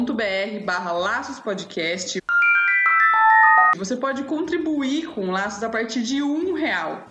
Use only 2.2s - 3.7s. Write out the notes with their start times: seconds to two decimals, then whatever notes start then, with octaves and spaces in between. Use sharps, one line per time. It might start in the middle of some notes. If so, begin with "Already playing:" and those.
2.29 F6
2.42 D7
2.55 G6
2.68 B6
2.86 E6
3.00 A6
3.14 A5
3.30 A#6
3.43 D#6
3.58 F#5